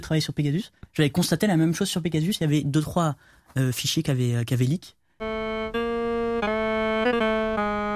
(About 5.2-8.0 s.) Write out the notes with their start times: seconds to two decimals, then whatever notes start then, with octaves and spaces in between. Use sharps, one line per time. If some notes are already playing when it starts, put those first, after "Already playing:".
Already playing: A3
5.74 A#3
6.42 G#3
6.47 A3
7.05 B3
7.13 A#3
7.20 A3
7.57 G#3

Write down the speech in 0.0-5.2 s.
travaillé sur Pegasus, j'avais constaté la même chose sur Pegasus. Il y avait deux trois euh, fichiers qui avaient qui avaient leak.